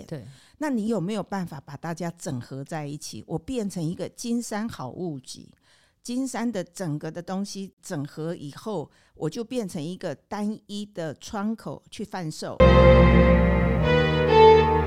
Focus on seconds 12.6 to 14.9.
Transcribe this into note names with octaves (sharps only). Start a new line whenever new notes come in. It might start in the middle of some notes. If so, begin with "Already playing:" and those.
Already playing: C2 A#2 F3 C5
D#2 D#3 B4
A4